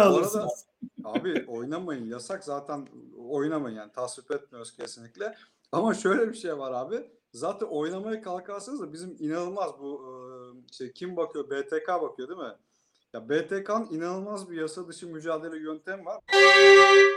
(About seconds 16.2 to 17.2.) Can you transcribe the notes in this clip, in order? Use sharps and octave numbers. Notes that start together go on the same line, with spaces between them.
G4 C#5 B6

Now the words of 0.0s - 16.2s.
arada- alırsınız. Abi oynamayın yasak zaten oynamayın yani tasvip etmiyoruz kesinlikle. Ama şöyle bir şey var abi. Zaten oynamaya kalkarsanız da bizim inanılmaz bu e, şey kim bakıyor BTK bakıyor değil mi? Ya BTK'nın inanılmaz bir yasa dışı mücadele yöntemi var.